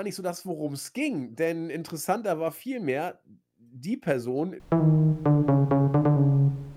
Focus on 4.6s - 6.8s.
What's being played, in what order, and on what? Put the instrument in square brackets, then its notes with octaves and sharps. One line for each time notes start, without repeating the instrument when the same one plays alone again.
[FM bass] E3
D#3
D3
C#3
C#3
D3
D3
C#3